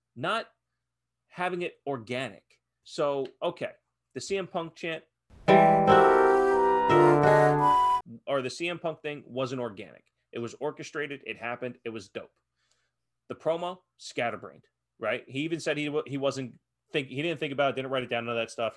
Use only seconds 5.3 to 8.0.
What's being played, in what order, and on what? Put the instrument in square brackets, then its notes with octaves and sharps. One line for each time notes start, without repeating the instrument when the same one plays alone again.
[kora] E3 G3 G#3 [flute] E5
[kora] C4 E4 F#4 [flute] G4 [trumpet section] A4 A#4 F#5
[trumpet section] G3 B4 A#5
[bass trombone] D3 [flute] F4 [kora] A#4 D#5 E5
[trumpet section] D4 [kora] F#4 G#4 [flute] D#5
[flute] B5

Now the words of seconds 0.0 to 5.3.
not having it organic. So, okay, the CM Punk chant